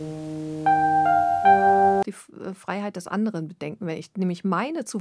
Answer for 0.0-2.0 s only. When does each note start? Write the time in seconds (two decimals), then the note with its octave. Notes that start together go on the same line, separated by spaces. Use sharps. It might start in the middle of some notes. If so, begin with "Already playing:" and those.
Already playing: D#3
0.66 G5
1.06 F5
1.45 G3 G5